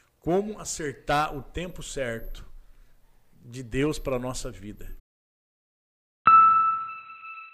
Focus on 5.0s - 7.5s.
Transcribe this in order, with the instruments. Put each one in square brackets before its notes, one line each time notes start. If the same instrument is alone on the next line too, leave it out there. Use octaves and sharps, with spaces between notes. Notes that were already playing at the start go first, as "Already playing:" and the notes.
[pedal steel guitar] E6